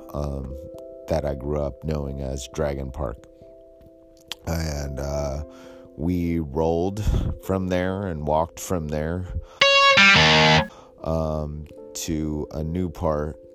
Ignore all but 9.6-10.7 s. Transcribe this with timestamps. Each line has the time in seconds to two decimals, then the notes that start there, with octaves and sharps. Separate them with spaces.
9.62 C#5
9.98 G3
10.16 D#2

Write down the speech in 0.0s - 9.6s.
Um, that I grew up knowing as Dragon Park. And uh, we rolled from there and walked from there